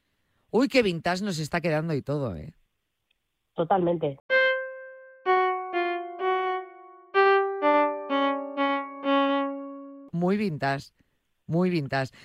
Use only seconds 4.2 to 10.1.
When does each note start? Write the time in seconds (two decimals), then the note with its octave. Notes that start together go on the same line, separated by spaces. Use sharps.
4.31 C5
5.26 F#4
5.73 F4
6.21 F#4
7.14 G4
7.62 D4
8.10 C#4
8.57 C#4
9.04 C#4